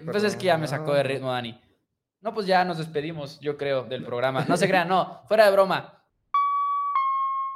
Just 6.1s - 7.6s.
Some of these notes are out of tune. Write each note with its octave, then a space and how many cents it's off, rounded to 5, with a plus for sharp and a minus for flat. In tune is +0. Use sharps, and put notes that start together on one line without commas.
C#6 +45
C#6 -45